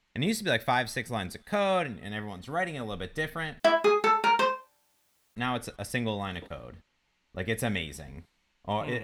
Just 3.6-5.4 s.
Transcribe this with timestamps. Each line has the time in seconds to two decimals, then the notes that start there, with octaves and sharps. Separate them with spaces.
3.64 E4
3.84 G#4
4.04 A4
4.24 A#4
4.39 C5